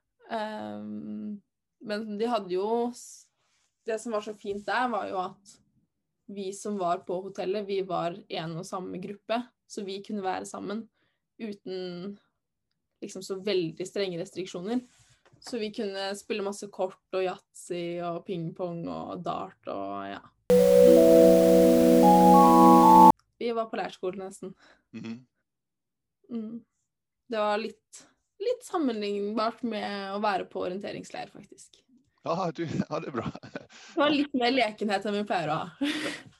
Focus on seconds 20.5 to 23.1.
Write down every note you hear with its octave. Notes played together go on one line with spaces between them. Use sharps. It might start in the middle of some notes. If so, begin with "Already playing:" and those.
Already playing: F#3 B4
C#5
B4
B3 E4
E5
F#3 E5
B3 E4
F#3 G#5
C#6
B3 E4 B5
F#3 A5